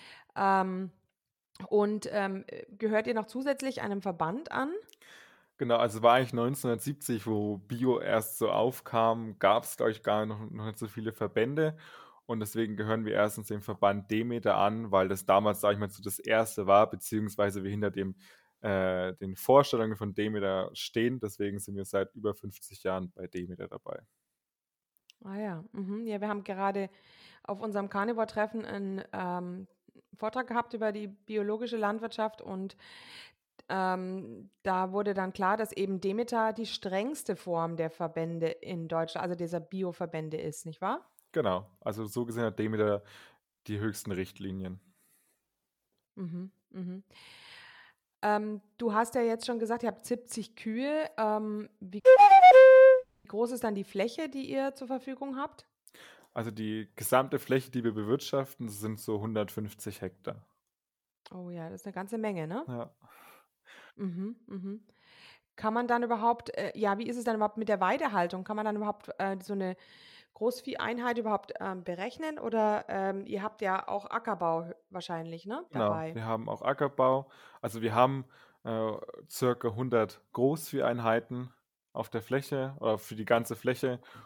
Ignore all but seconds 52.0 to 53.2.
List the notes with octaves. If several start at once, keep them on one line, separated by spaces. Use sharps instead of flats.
C5
G#5
G5
F#5
C5